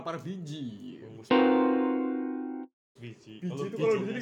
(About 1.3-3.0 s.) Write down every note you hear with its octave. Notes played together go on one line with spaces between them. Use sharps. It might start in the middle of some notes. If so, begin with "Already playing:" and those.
C4 D#4 F4 F#4 A#4 B4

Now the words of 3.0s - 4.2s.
biji. Biji Kalau itu kalau di